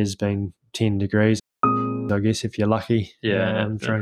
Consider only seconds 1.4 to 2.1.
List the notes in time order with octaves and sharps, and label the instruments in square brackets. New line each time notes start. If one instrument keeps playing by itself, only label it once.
[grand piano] A#2 G#3 C4 D#6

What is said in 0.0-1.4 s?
has been ten degrees,